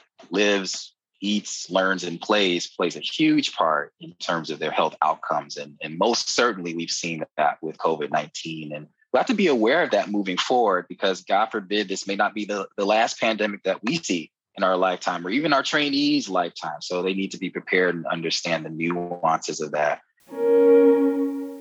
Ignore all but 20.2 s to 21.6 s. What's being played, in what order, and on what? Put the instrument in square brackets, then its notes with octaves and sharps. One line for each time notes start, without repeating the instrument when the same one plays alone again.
[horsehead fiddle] C#4 A#4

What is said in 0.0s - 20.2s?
lives, eats, learns, and plays plays a huge part in terms of their health outcomes. And, and most certainly, we've seen that with COVID 19. And we have to be aware of that moving forward because, God forbid, this may not be the, the last pandemic that we see in our lifetime or even our trainees' lifetime. So they need to be prepared and understand the nuances of that.